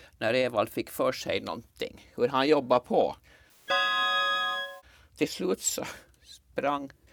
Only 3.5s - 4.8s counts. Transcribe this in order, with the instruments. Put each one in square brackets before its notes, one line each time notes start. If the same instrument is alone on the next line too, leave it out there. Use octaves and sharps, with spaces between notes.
[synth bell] C#5 F#5 C6 [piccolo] D#6 [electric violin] G#6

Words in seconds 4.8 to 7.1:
Till slut så sprang